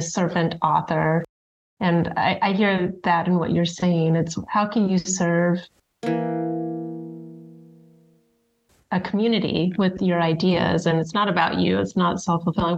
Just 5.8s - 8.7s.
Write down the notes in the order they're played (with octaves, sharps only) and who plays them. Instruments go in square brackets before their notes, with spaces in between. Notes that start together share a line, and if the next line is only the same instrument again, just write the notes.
[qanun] E3 A#3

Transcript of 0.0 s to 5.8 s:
a servant author. And I, I hear that in what you're saying. It's how can you serve